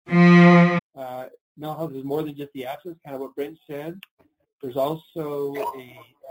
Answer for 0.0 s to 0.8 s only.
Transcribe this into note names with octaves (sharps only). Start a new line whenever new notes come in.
F3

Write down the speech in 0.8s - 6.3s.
Uh, mental health is more than just the absence, kind of what Brett said. There's also a